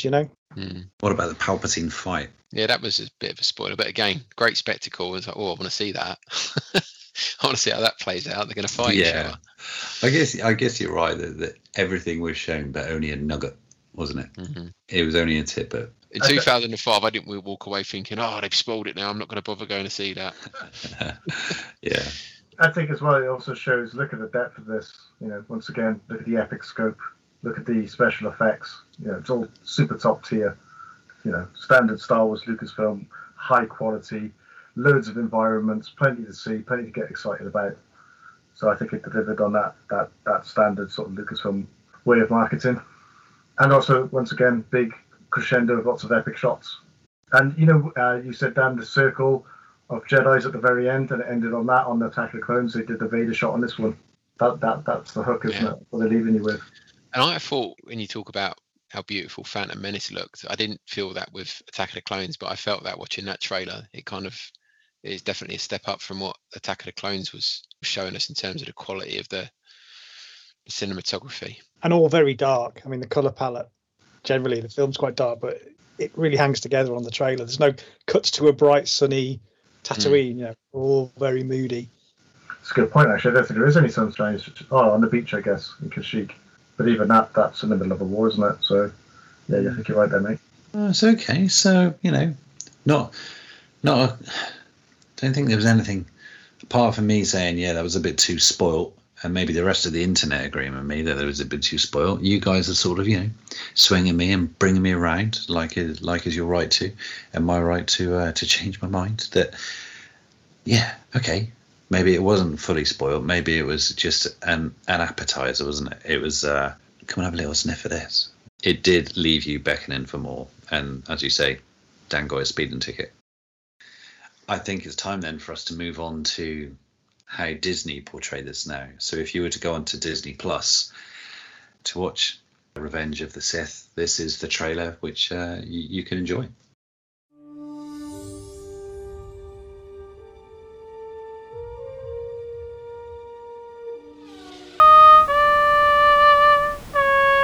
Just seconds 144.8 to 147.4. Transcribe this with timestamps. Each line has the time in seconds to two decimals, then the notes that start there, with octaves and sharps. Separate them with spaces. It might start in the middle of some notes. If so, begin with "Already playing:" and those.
Already playing: D#5
145.29 D5
146.95 C#5